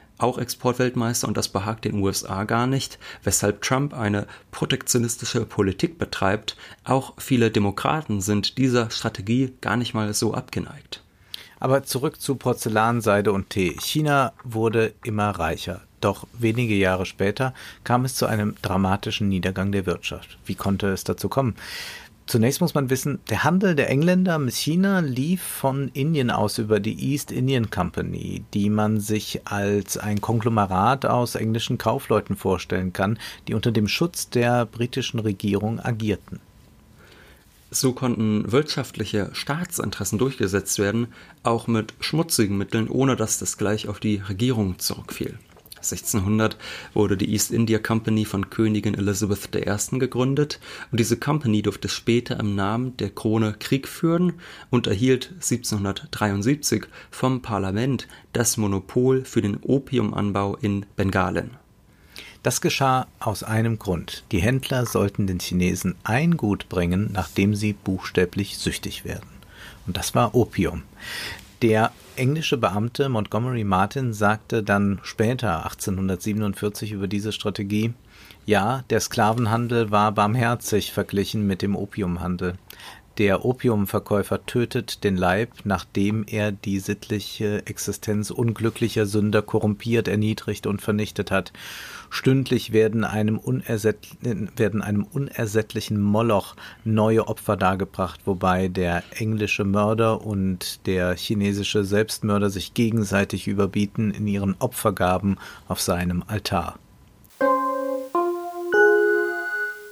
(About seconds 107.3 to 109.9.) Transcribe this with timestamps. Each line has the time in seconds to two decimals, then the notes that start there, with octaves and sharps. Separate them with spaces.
107.41 C#4 C5
108.15 F4
108.72 G#4 F#6